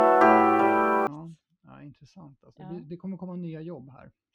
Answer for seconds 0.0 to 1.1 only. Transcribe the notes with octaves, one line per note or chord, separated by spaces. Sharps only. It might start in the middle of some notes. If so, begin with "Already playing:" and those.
Already playing: F#3 A3 E4 A4 B4
A2 G4
G3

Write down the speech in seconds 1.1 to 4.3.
Ja, ja, intressant. Alltså, ja. det, det, kommer komma nya jobb här.